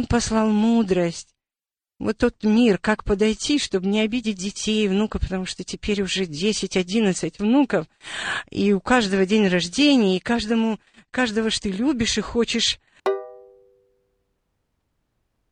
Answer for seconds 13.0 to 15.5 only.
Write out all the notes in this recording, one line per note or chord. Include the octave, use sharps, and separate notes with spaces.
G4 B4 D#5